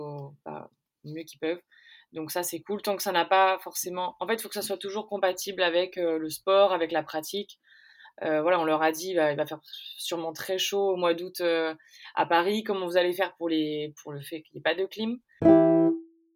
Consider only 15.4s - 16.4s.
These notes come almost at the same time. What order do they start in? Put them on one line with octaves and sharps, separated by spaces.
E3 E4 G4